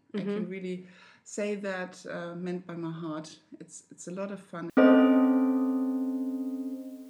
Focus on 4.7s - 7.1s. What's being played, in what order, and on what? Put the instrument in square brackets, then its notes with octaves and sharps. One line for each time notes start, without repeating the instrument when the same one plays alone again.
[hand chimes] C4 C#4 A4 C5 D#5